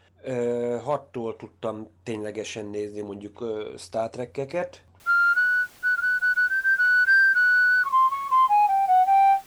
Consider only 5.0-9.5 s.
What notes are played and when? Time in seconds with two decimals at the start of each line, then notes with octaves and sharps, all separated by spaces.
5.07 F6
5.36 F#6
5.83 F#6
5.97 F6
6.02 F#6
6.21 F#6
6.36 F#6
6.49 G6
6.63 G6
6.78 F#6
7.06 G6
7.34 F#6
7.85 C#6
7.92 C6
8.11 C#6
8.31 C6
8.49 G#5
8.68 G5
8.88 F#5
9.06 G5